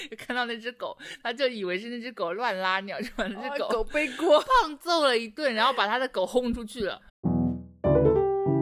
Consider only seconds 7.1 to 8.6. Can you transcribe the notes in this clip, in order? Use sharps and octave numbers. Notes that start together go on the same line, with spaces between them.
E2 B2 F#3
D2 C#3 E3 D5
B4
A4
G4
C#3 E3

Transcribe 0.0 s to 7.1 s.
看到那只狗，他就以为是那只狗乱拉尿，就把那只狗狗背锅胖揍了一顿，然后把他的狗轰出去了。